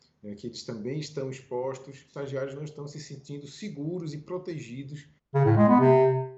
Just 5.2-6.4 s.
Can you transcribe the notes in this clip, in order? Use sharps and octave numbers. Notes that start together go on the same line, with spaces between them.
C#3
A2
G#3
B3
C3